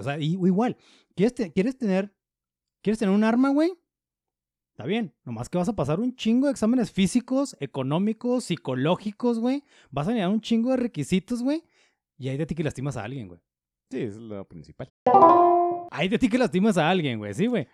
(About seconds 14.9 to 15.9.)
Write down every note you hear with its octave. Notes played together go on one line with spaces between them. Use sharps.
B3
G4
E4
F4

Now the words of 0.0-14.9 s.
O sea, y- igual, ¿quieres, te- ¿quieres tener ¿quieres tener un arma, güey? Está bien, nomás que vas a pasar un chingo de exámenes físicos, económicos, psicológicos, güey. Vas a llenar un chingo de requisitos, güey. Y hay de ti que lastimas a alguien, güey. Sí, es lo principal.